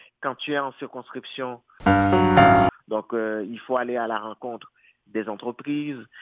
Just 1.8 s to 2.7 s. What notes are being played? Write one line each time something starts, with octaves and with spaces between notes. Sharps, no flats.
G2 F5
F#3
A1 F5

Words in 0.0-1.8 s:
Quand tu es en circonscription,